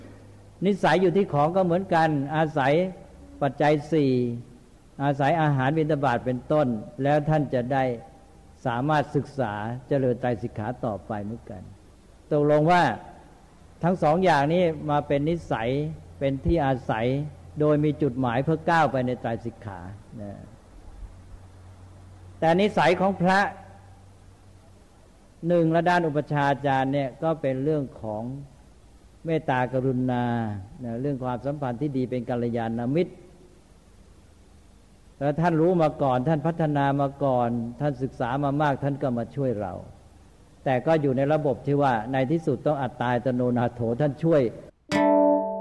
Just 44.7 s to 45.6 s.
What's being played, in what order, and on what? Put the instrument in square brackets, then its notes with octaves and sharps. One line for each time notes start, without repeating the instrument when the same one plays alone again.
[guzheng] G3 A3 [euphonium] D4